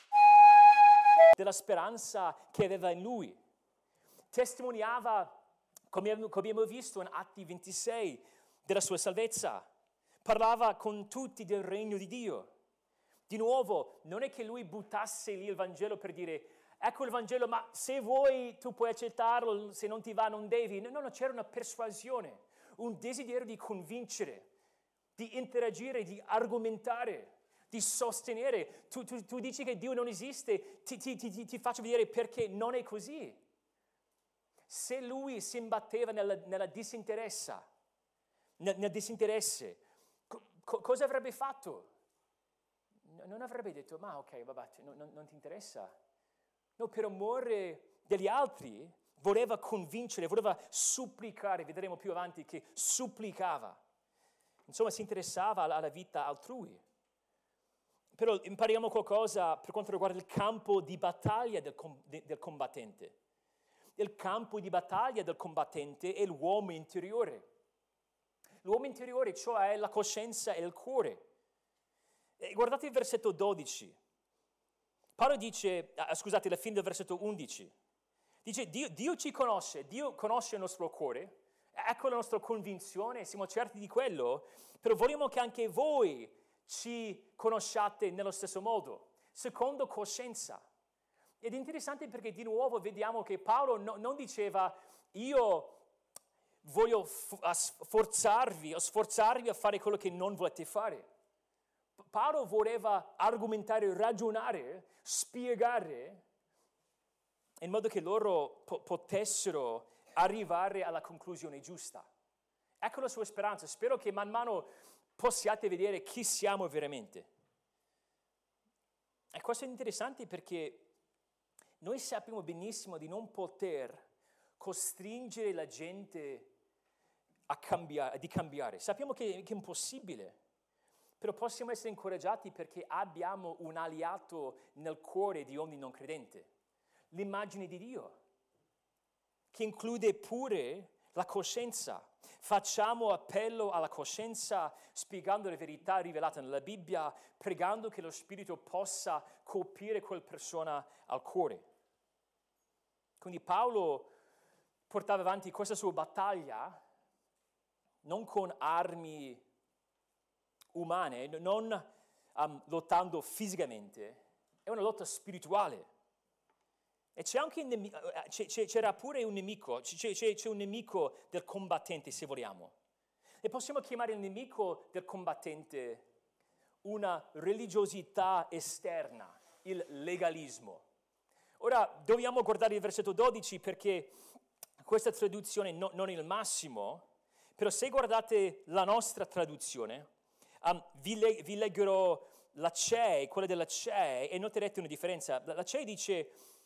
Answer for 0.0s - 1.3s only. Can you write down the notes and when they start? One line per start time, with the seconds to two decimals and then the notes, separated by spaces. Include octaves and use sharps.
0.13 G#5
1.03 G#5
1.18 E5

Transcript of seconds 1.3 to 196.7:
della speranza che aveva in lui. Testimoniava come abbiamo visto in Atti 26, della sua salvezza. Parlava con tutti del regno di Dio. Di nuovo, non è che lui buttasse lì il Vangelo per dire, ecco il Vangelo, ma se vuoi tu puoi accettarlo, se non ti va non devi. No, no, c'era una persuasione, un desiderio di convincere, di interagire, di argomentare di sostenere. Tu, tu, tu, dici che Dio non esiste, ti, ti, ti, ti faccio vedere perché non è così se lui si imbatteva nella, nella disinteressa, nel, nel disinteresse, co- cosa avrebbe fatto? Non avrebbe detto, ma ok, vabbè, non, non, non ti interessa. No, per amore degli altri voleva convincere, voleva supplicare, vedremo più avanti che supplicava. Insomma, si interessava alla vita altrui. Però impariamo qualcosa per quanto riguarda il campo di battaglia del, del combattente il campo di battaglia del combattente è l'uomo interiore. L'uomo interiore, cioè la coscienza e il cuore. E guardate il versetto 12. Paolo dice, ah, scusate, la fine del versetto 11. Dice, Dio, Dio ci conosce, Dio conosce il nostro cuore, ecco la nostra convinzione, siamo certi di quello, però vogliamo che anche voi ci conosciate nello stesso modo, secondo coscienza. Ed è interessante perché di nuovo vediamo che Paolo no, non diceva io voglio forzarvi o sforzarvi a fare quello che non volete fare. Paolo voleva argomentare, ragionare, spiegare in modo che loro po- potessero arrivare alla conclusione giusta. Ecco la sua speranza. Spero che man mano possiate vedere chi siamo veramente. E questo è interessante perché noi sappiamo benissimo di non poter costringere la gente a cambiare, di cambiare. Sappiamo che, che è impossibile, però possiamo essere incoraggiati perché abbiamo un aliato nel cuore di ogni non credente, l'immagine di Dio, che include pure la coscienza. Facciamo appello alla coscienza spiegando le verità rivelate nella Bibbia, pregando che lo Spirito possa colpire quella persona al cuore. Quindi Paolo portava avanti questa sua battaglia non con armi umane, non um, lottando fisicamente, è una lotta spirituale. E anche nemico, c'era pure un nemico, c'è, un nemico del combattente se vogliamo. E possiamo chiamare il nemico del combattente una religiosità esterna, il legalismo. Ora dobbiamo guardare il versetto 12 perché questa traduzione no, non è il massimo, però se guardate la nostra traduzione, um, vi, le, vi, leggerò la CEI, quella della CEI, e noterete una differenza. La CEI dice